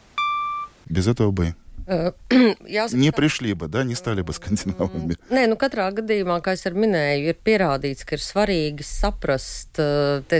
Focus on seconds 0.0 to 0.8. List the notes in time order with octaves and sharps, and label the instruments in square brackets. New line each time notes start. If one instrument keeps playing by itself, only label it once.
[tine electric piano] D6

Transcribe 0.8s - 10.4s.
Без этого бы Jāsaka, не пришли бы, да, не стали бы скандинавами. Nē, nu katrā gadījumā, kā es arī minēju, ir pierādīts, ka ir svarīgi saprast, te